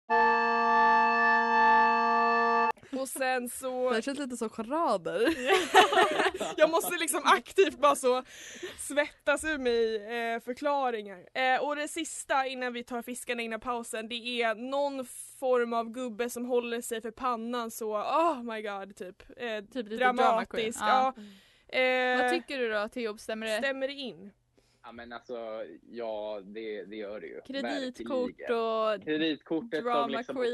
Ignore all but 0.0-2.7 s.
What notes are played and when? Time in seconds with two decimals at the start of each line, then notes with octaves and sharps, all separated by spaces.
0.10 A#3 A5